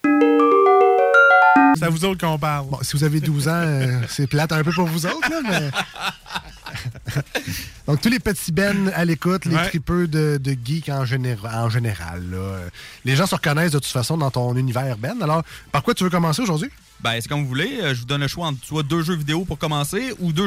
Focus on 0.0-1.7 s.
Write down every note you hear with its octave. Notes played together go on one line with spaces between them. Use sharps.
D4
A#4
D6
G4
F#5
A#4
C#5
F6
F#5
A5
C#4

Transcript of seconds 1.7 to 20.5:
C'est à vous autres qu'on parle. Bon, si vous avez 12 ans, euh, c'est plate un peu pour vous autres, là, mais... Donc, tous les petits Ben à l'écoute, les Ouais. tripeux de, de geeks en, général, en général. là. Les gens se reconnaissent de toute façon dans ton univers, Ben. Alors, par quoi tu veux commencer aujourd'hui? Ben, c'est comme vous voulez. Euh, Je vous donne le choix entre soit deux jeux vidéo pour commencer ou deux